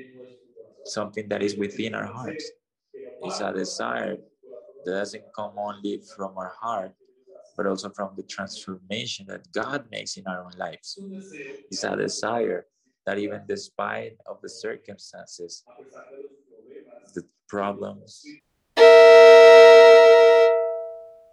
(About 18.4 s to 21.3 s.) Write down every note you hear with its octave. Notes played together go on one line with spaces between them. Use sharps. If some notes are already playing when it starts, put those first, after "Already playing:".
A#4 E5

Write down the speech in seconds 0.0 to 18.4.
something that is within our hearts. It's a desire that doesn't come only from our heart, but also from the transformation that God makes in our own lives. It's a desire that even despite of the circumstances, the problems,